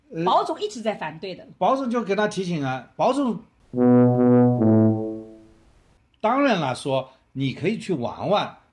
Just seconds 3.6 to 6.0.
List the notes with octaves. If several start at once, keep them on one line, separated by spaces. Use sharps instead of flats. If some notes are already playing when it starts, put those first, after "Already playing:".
B2
B2
A2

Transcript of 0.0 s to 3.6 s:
保总一直在反对的。保总就给他提醒啊，保总